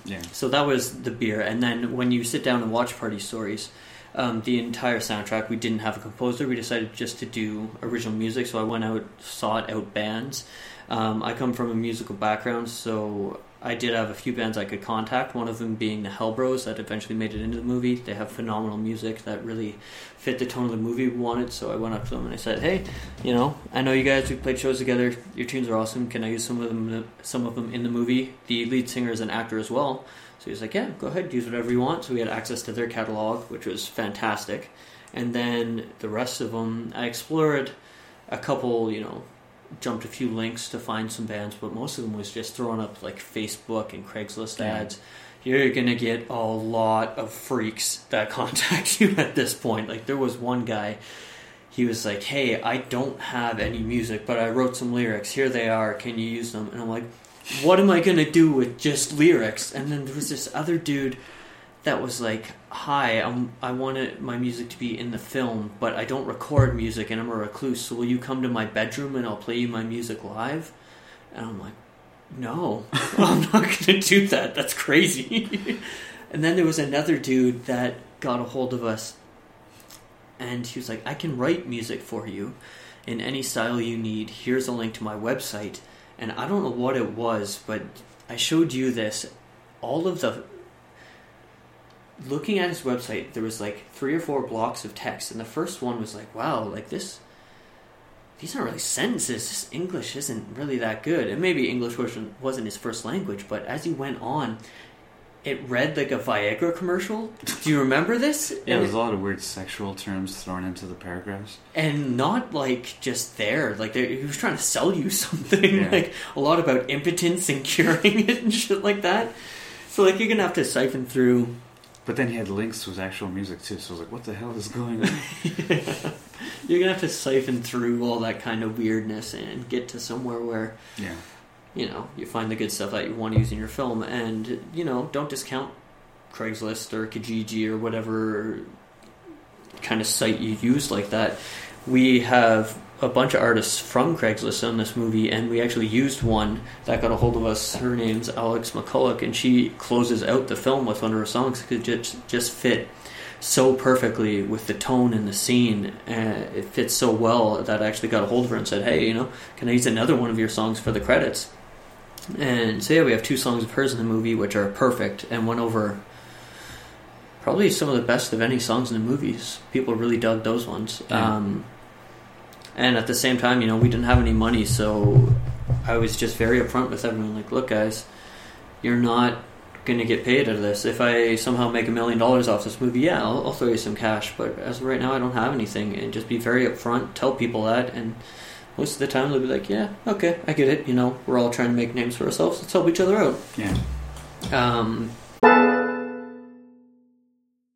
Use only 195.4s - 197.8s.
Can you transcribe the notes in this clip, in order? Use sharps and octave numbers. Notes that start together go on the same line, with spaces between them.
B3 G#4 A4 B4 F5 A5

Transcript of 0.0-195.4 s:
Yeah, So that was the beer, and then when you sit down and watch Party Stories, um, the entire soundtrack we didn't have a composer. We decided just to do original music. So I went out, sought out bands. Um, I come from a musical background, so I did have a few bands I could contact. One of them being the Hellbros that eventually made it into the movie. They have phenomenal music that really fit the tone of the movie we wanted. So I went up to them and I said, "Hey, you know, I know you guys. We played shows together. Your tunes are awesome. Can I use some of them? Some of them in the movie. The lead singer is an actor as well." So he was like, "Yeah, go ahead, use whatever you want." So we had access to their catalog, which was fantastic. And then the rest of them, I explored a couple, you know, jumped a few links to find some bands, but most of them was just throwing up like Facebook and Craigslist Yeah. ads. You're gonna get a lot of freaks that contact you at this point. Like there was one guy, he was like, "Hey, I don't have any music, but I wrote some lyrics. Here they are. Can you use them?" And I'm like, "What am I gonna do with just lyrics?" And then there was this other dude that was like, "Hi, I'm, I wanted my music to be in the film, but I don't record music, and I'm a recluse. So will you come to my bedroom and I'll play you my music live?" And I'm like, "No, I'm not to do that. That's crazy." and then there was another dude that got a hold of us, and he was like, "I can write music for you in any style you need. Here's a link to my website." And I don't know what it was, but I showed you this. All of the looking at his website, there was like three or four blocks of text, and the first one was like, "Wow, like this." These aren't really sentences. This English isn't really that good, and maybe English wasn't wasn't his first language. But as he went on, it read like a Viagra commercial. Do you remember this? Yeah, there's a lot of weird sexual terms thrown into the paragraphs. and not like just there like he was trying to sell you something Yeah. like a lot about impotence and curing it and shit like that so like you're gonna have to siphon through But then he had links to his actual music too, so I was like, what the hell is going on? you're gonna have to siphon through all that kind of weirdness and get to somewhere where yeah. You know you find the good stuff that you want to use in your film and you know don't discount craigslist or kijiji or whatever kind of site you use like that. We have a bunch of artists from craigslist on this movie and we actually used one that got a hold of us. Her name's alex mcculloch and she closes out the film with one of her songs because it just, just fit so perfectly with the tone and the scene uh, it fits so well that i actually got a hold of her and said hey you know can i use another one of your songs for the credits and so yeah, we have two songs of hers in the movie, which are perfect and went over probably some of the best of any songs in the movies. People really dug those ones. Yeah. Um, and at the same time, you know, we didn't have any money, so I was just very upfront with everyone. Like, look, guys, you're not going to get paid out of this. If I somehow make a million dollars off this movie, yeah, I'll, I'll throw you some cash. But as of right now, I don't have anything. And just be very upfront, tell people that, and most of the time they'll be like, yeah, okay, I get it. You know, we're all trying to make names for ourselves. Let's help each other out. Yeah. Um,